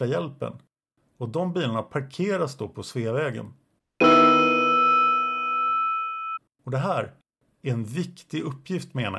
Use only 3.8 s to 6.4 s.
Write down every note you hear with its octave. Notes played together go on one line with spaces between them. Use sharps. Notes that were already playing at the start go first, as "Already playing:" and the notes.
D#3 B3 E4 E6 D#7